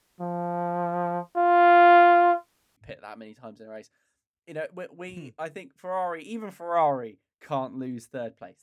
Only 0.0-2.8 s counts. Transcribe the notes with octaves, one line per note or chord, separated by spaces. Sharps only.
F3
F4